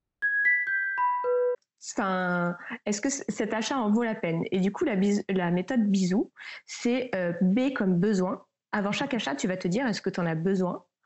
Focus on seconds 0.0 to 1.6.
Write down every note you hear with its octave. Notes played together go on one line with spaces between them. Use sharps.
G#6
B6
G6
B5
B4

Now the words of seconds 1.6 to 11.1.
enfin est-ce que cet achat en vaut la peine? Et du coup la, la méthode bisou c'est B comme besoin. Avant chaque achat tu vas te dire est-ce que tu en as besoin?